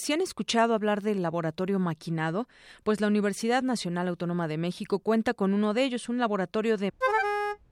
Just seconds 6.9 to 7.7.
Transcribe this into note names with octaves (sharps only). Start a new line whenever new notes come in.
C5
G#4
A4
G5
G#4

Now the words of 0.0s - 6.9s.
Si han escuchado hablar del laboratorio maquinado, pues la Universidad Nacional Autónoma de México cuenta con uno de ellos, un laboratorio de